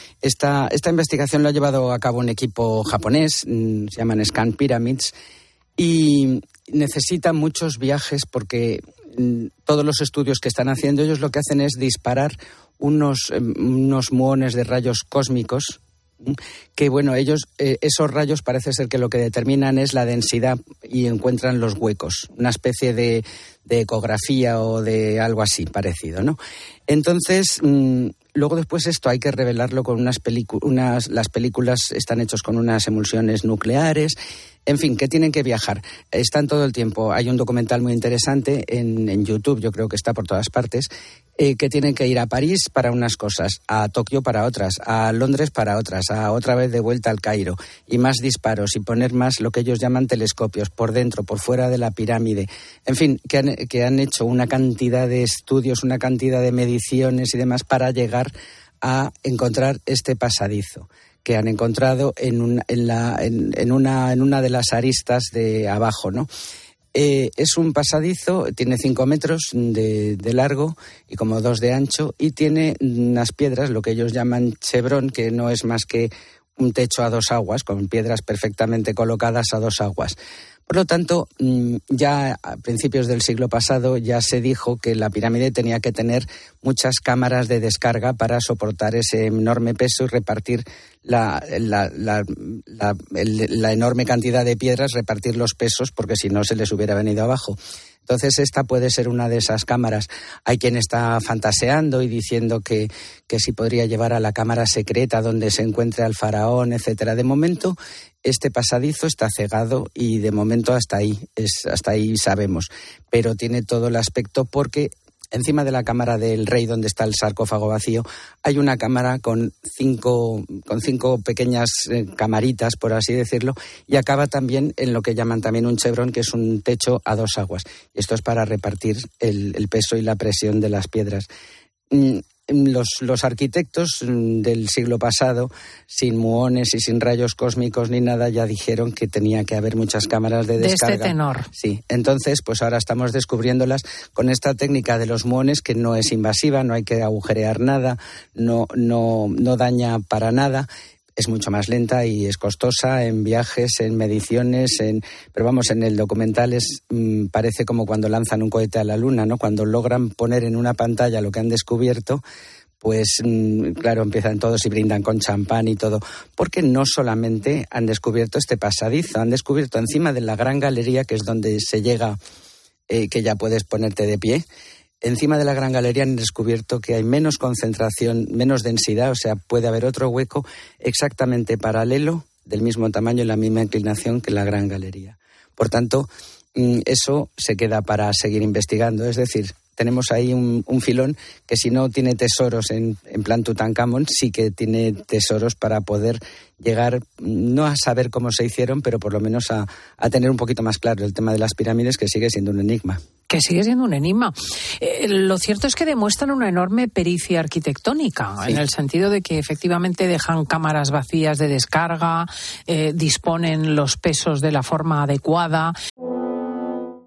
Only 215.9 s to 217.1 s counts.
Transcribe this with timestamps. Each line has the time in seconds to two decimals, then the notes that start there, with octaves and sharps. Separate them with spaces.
216.00 F2 B3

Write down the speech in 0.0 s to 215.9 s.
esta, esta investigación lo ha llevado a cabo un equipo japonés, mm, se llaman Scan Pyramids, y necesita muchos viajes porque mm, todos los estudios que están haciendo ellos lo que hacen es disparar unos, em, unos muones de rayos cósmicos que bueno, ellos, eh, esos rayos parece ser que lo que determinan es la densidad y encuentran los huecos, una especie de, ecografía o de algo así parecido, ¿no? Entonces, mm, luego después esto hay que revelarlo con unas películas, las películas están hechas con unas emulsiones nucleares, en fin, que tienen que viajar. Están todo el tiempo. Hay un documental muy interesante en, en YouTube, yo creo que está por todas partes, eh, que tienen que ir a París para unas cosas, a Tokio para otras, a Londres para otras, a otra vez de vuelta al Cairo, y más disparos y poner más lo que ellos llaman telescopios por dentro, por fuera de la pirámide. En fin, que han, que han hecho una cantidad de estudios, una cantidad de mediciones y demás para llegar a encontrar este pasadizo que han encontrado en, en, la, en, una, en una de las aristas de abajo, ¿no? Eh, es un pasadizo, tiene cinco metros de, largo y como dos de ancho y tiene unas piedras, lo que ellos llaman chevron, que no es más que un techo a dos aguas, con piedras perfectamente colocadas a dos aguas. Por lo tanto, mm, ya a principios del siglo pasado ya se dijo que la pirámide tenía que tener muchas cámaras de descarga para soportar ese enorme peso y repartir la, enorme cantidad de piedras, repartir los pesos, porque si no se les hubiera venido abajo. Entonces, esta puede ser una de esas cámaras. Hay quien está fantaseando y diciendo que, que si podría llevar a la cámara secreta donde se encuentre al faraón, etcétera. De momento, este pasadizo está cegado y de momento hasta ahí, es, hasta ahí sabemos. Pero tiene todo el aspecto porque encima de la cámara del rey donde está el sarcófago vacío, hay una cámara con cinco, con cinco pequeñas eh, camaritas, por así decirlo, y acaba también en lo que llaman también un chevron, que es un techo a dos aguas. Esto es para repartir el, el peso y la presión de las piedras. Los, los, arquitectos del siglo pasado, sin muones y sin rayos cósmicos ni nada, ya dijeron que tenía que haber muchas cámaras de descarga. De este tenor. Sí, entonces, pues ahora estamos descubriéndolas con esta técnica de los muones que no es invasiva, no hay que agujerear nada, no, no, no daña para nada es mucho más lenta y es costosa en viajes, en mediciones, en, pero vamos, en el documental es, mm, parece como cuando lanzan un cohete a la luna, ¿no? Cuando logran poner en una pantalla lo que han descubierto, pues mm, claro, empiezan todos y brindan con champán y todo, porque no solamente han descubierto este pasadizo, han descubierto encima de la gran galería, que es donde se llega, eh, que ya puedes ponerte de pie, encima de la Gran Galería han descubierto que hay menos concentración, menos densidad, o sea, puede haber otro hueco exactamente paralelo, del mismo tamaño y la misma inclinación que la Gran Galería. Por tanto, mm, eso se queda para seguir investigando. Es decir, tenemos ahí un, filón que si no tiene tesoros en, en, plan Tutankamón, sí que tiene tesoros para poder llegar, no a saber cómo se hicieron, pero por lo menos a, tener un poquito más claro el tema de las pirámides, que sigue siendo un enigma que sigue siendo un enigma. Eh, lo cierto es que demuestran una enorme pericia arquitectónica, en el sentido de que efectivamente dejan cámaras vacías de descarga, eh, disponen los pesos de la forma adecuada.